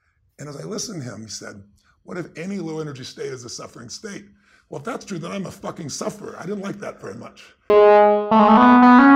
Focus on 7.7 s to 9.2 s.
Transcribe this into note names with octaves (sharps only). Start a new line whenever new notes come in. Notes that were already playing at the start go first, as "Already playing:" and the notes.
Already playing: G#3
A3
G#3
A3
B3
B3
C#4